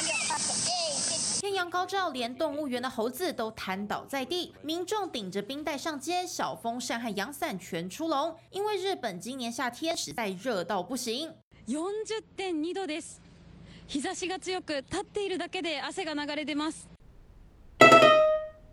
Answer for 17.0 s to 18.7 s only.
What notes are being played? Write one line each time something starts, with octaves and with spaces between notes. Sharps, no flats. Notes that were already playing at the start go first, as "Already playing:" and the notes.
E5
E5
D#5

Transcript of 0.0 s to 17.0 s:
天阳高照，连动物园的猴子都瘫倒在地，民众顶着冰袋上街，小风扇和阳伞全出笼。因为日本今年夏天实在热到不行。40.2度です。日差しが強く、立っているだけで汗が流れてます。